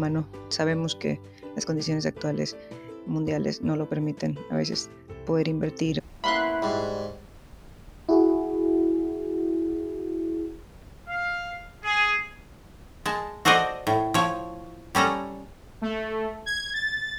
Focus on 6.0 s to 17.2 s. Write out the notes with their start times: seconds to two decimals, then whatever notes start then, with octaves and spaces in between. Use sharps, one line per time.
6.24 A#3 B3 C#4 E4 B5 C6 F#6
6.62 G#2 G3 F#4
8.09 E4 F#4 G#4
11.09 F5
11.84 G#4
13.06 G#3 A5
13.45 F#4 A4 C5 D5 D#5
13.87 A2
14.14 F3 C#5
14.95 G3 C#4 A4 A#5
15.82 A3
16.46 G#6
16.74 A6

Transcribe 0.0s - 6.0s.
mano. Sabemos que las condiciones actuales mundiales no lo permiten a veces poder invertir